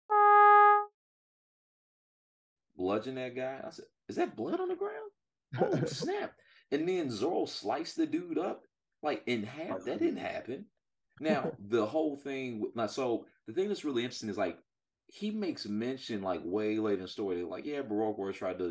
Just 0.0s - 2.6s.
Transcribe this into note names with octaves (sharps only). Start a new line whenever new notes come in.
G#4